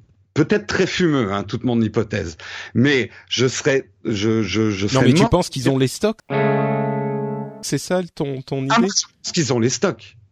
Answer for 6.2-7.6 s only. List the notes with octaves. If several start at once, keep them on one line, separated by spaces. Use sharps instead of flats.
C#3 G#3 A3